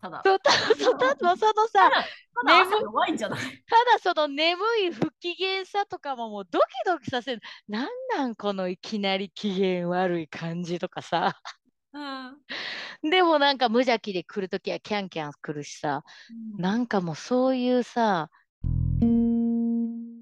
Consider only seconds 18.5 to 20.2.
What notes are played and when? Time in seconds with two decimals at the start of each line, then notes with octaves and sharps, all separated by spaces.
18.64 E1
19.02 A#3